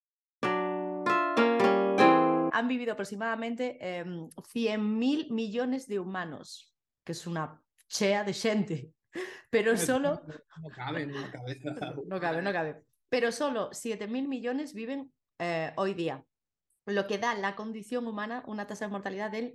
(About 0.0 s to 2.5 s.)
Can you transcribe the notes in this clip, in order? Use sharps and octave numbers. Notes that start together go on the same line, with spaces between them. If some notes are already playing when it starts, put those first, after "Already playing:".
F#3 D4
F4 E5
A#3 C#4 F5
G3 C#4
E3 C4 G#4 G5